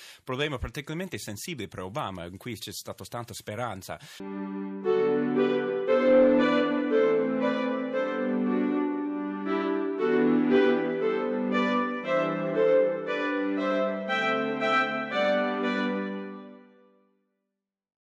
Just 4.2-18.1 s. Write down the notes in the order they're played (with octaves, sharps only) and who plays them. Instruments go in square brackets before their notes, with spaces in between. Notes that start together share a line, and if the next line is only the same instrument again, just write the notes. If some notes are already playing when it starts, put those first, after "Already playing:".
Already playing: [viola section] G3 D4
D3 F#3 B3 D4 F#4 A4
G4 B4
E3 B3 D4 A4 C5
B4 D5
E3 A3 C4 A4 C5
B4 D5
G3 B3 D4 A4 C5
D4 F#4
G3 D4
E4 G4
E3 B3 D4 F#4 A4
G4 B4
G3 B3 D4 A4 C5
B4 D5
E3 G3 D4 C5 E5
A4 C5
G3 D4 B4 D5
C5 E5
D3 A3 C4 E5 G5
E5 G5
G3 B3 D4 D5 F#5
B4 D5